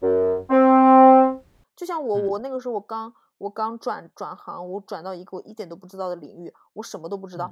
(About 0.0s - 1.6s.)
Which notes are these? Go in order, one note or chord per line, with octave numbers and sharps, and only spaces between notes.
F#2
C4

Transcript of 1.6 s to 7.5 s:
就像我，嗯我那个时候我刚我刚转转行，我转到一个我一点都不知道的领域，我什么都不知道。